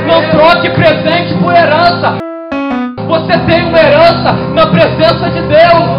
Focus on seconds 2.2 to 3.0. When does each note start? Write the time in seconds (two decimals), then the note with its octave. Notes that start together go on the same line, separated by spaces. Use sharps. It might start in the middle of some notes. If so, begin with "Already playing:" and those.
Already playing: E4
2.52 C#4
2.70 B3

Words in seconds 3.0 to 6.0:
Você tem uma herança na presença de Deus.